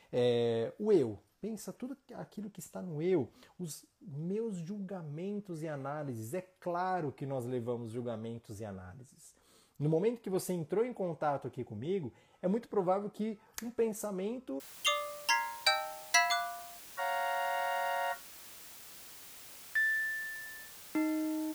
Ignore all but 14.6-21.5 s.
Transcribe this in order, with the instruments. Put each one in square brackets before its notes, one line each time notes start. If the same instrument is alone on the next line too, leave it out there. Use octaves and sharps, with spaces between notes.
[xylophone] D5 D6 D#6 C7 F7 G7
A#5 C6 F6 G#6 B6 C7
D#5 G5 A5 E6 G6
F5 B5 E6 G#6 B6 E7
F5 D6 F#6
[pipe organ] C#5 F5 F#5 A#5
[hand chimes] A6
D#4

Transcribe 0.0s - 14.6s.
é, o eu, Pensa tudo aquilo que está no eu, os meus julgamentos e análises. É claro que nós levamos julgamentos e análises. No momento que você entrou em contato aqui comigo, é muito provável que um pensamento